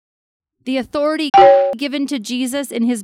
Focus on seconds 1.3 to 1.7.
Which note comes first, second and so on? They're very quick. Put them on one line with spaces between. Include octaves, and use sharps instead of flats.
G5 F#4 C#5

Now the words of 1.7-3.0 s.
given to Jesus in his